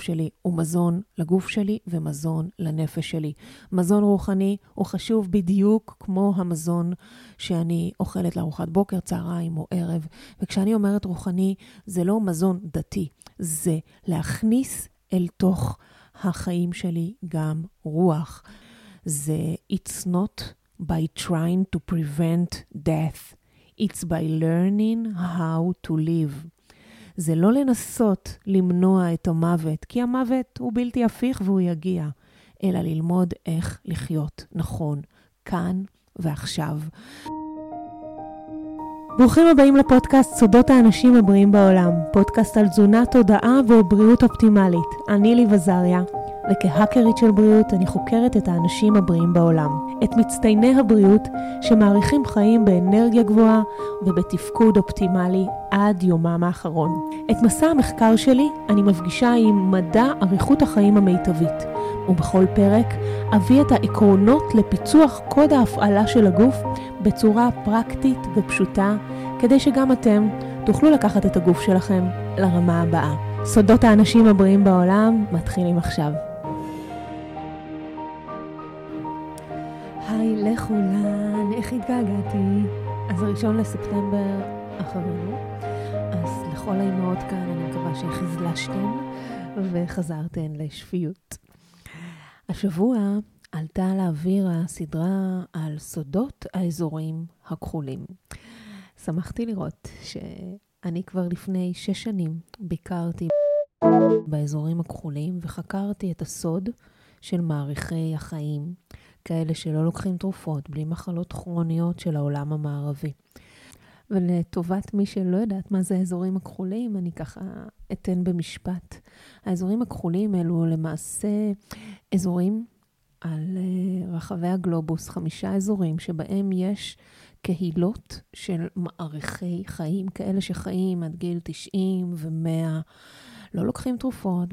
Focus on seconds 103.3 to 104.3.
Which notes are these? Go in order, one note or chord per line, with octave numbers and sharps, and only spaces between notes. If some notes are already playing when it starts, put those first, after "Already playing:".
Already playing: D5
E3 A3 E4 E5
F#5
C#5
A4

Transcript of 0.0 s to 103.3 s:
שלי הוא מזון לגוף שלי ומזון לנפש שלי. מזון רוחני הוא חשוב בדיוק כמו המזון שאני אוכלת לארוחת בוקר, צהריים או ערב. וכשאני אומרת רוחני, זה לא מזון דתי, זה להכניס אל תוך החיים שלי גם רוח. זה It's not by trying to prevent death, it's by learning how to live. זה לא לנסות למנוע את המוות, כי המוות הוא בלתי הפיך והוא יגיע, אלא ללמוד איך לחיות נכון, כאן ועכשיו. ברוכים הבאים לפודקאסט סודות האנשים הבריאים בעולם, פודקאסט על תזונה, תודעה ובריאות אופטימלית. אני ליב עזריה, וכהאקרית של בריאות אני חוקרת את האנשים הבריאים בעולם, את מצטייני הבריאות שמאריכים חיים באנרגיה גבוהה ובתפקוד אופטימלי עד יומם האחרון. את מסע המחקר שלי אני מפגישה עם מדע אריכות החיים המיטבית, ובכל פרק אביא את העקרונות לפיצוח קוד ההפעלה של הגוף בצורה פרקטית ופשוטה, כדי שגם אתם תוכלו לקחת את הגוף שלכם לרמה הבאה. סודות האנשים הבריאים בעולם מתחילים עכשיו. היי לכולן, איך התגעגעתי? אז הראשון לספטמבר אחרינו, אז לכל האימהות כאן אני מקווה שהחזלשתן וחזרתן לשפיות. השבוע עלתה לאוויר הסדרה על סודות האזורים הכחולים. שמחתי לראות שאני כבר לפני שש שנים ביקרתי